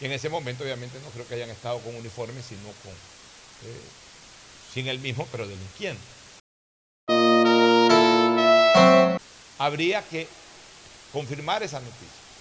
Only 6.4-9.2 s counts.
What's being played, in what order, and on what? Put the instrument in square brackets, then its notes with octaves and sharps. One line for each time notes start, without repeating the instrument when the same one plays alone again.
[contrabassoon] A#2 [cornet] D#5
[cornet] A#4
[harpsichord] E4 [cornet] A4
[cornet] E5
[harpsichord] F#3 C4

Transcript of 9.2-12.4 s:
Habría que confirmar esa noticia,